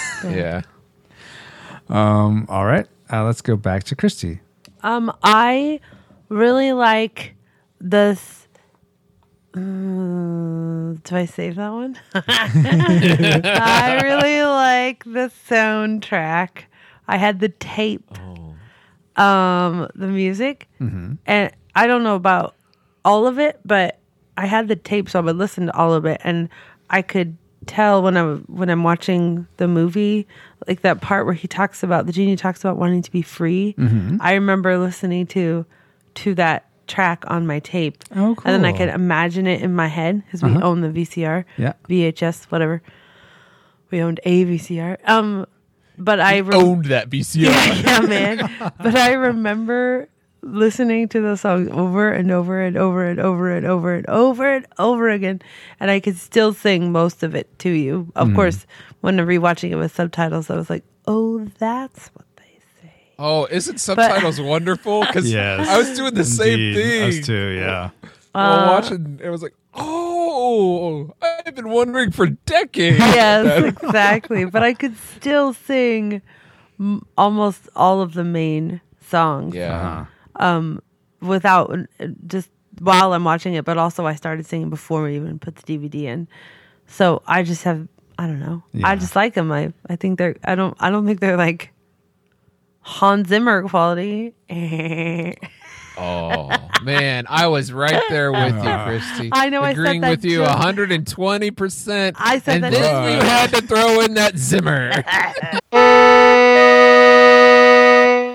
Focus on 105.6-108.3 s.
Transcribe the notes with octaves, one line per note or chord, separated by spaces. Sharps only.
B3 A4
D#5